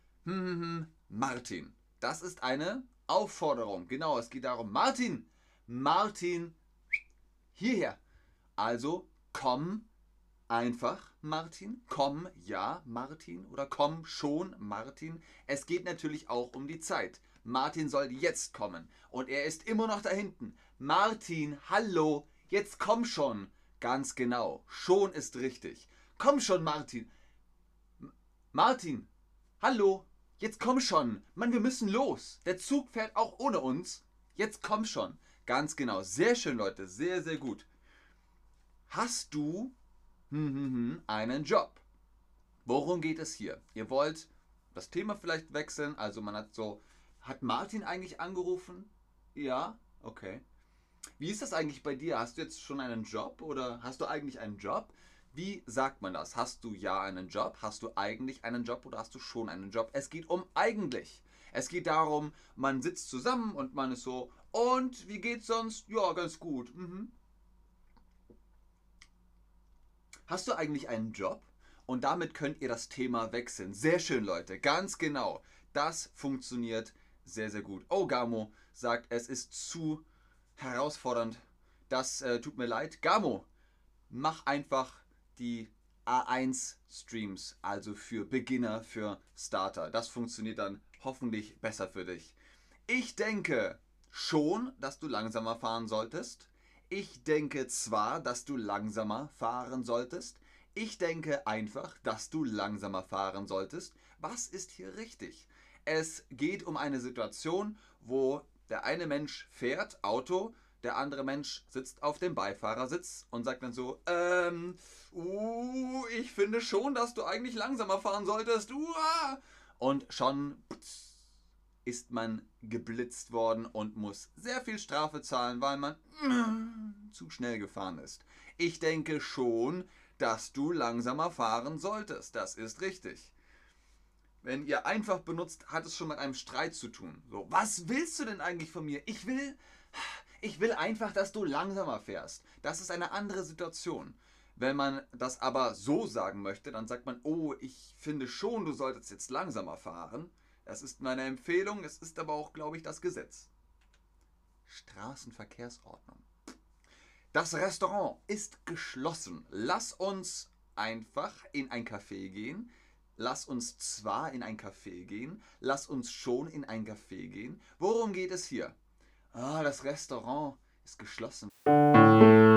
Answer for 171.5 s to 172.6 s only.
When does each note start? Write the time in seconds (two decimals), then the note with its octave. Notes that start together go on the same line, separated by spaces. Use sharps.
171.66 D3
171.94 A2
172.21 A3